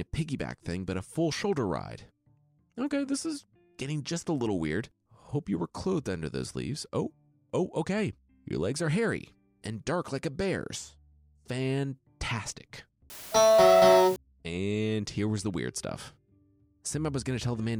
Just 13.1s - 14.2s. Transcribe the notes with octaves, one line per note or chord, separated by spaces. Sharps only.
A3 E5
F#3
F#3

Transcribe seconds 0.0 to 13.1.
a piggyback thing, but a full shoulder ride. Okay, this is getting just a little weird. Hope you were clothed under those leaves. Oh, oh, okay. Your legs are hairy and dark like a bear's. Fantastic.